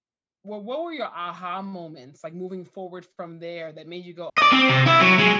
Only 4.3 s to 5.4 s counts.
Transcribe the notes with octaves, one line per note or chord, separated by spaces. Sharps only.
D5 D#5
C4
C3
E4 E5
F#3
G#3